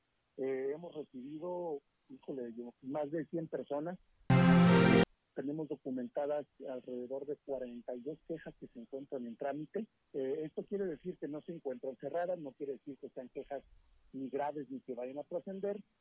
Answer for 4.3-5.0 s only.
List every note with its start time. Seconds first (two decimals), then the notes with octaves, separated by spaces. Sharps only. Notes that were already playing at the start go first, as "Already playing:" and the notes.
Already playing: C3 F3 C4
4.62 A2 F3 C4 G4 A#4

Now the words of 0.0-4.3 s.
Eh, hemos recibido, híjole, más de 100 personas.